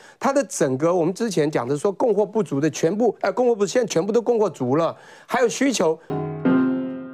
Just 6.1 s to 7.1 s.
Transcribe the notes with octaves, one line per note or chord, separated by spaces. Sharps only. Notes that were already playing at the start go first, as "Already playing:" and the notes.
Already playing: F#2 D#3 G#3
C3 F3 C4